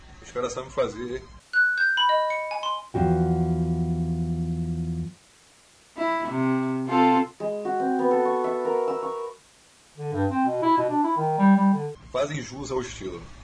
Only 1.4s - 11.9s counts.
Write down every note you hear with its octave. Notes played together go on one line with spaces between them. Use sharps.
F#6
G6
B5
D#5
C#7
G#5
C6
E2 F3 F#4 G5
E4
C3
C4 F4 A4
G#3
F#4
C4
B3
A4
C#6
E5
A#4
E6
C#6
D3
G2
C4
B2
E4
B2
D4
E4
D#3
G3
G3
D3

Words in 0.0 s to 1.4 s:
Os caras sabem fazer,